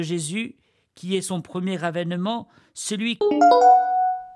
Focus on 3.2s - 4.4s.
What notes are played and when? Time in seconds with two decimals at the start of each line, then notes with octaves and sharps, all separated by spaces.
3.21 G#4
3.31 D4
3.41 F5
3.51 B4
3.61 F#5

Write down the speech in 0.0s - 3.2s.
Jésus, qui est son premier avènement, celui